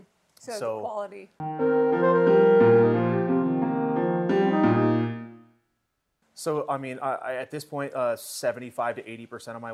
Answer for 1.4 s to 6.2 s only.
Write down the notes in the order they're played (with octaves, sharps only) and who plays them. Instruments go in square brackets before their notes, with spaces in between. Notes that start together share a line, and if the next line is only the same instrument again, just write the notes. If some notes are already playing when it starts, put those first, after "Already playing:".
Already playing: [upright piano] D#3
[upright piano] C4 [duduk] A#4
[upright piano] F3 [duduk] A#4
[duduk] C5
A#4
[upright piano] G3
A#2
[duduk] D#4
[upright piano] F3 [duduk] F4
[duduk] G4
[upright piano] C3 [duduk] F4
[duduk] D#3
[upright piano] A#3
F3
G3
[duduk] C4
D#4
[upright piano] A#2
[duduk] D#4